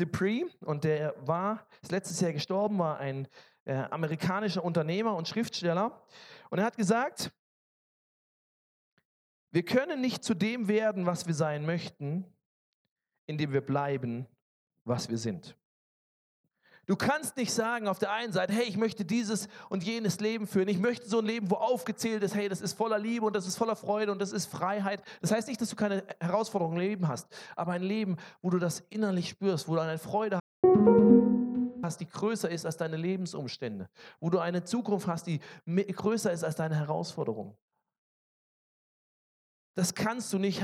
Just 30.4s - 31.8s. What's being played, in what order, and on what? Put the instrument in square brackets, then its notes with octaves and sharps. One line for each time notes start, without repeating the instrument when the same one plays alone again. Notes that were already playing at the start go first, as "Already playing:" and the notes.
[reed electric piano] F#4
G#3
A#4
G#3
B3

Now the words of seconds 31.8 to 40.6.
hast, die größer ist als deine Lebensumstände, wo du eine Zukunft hast, die größer ist als deine Herausforderungen. Das kannst du nicht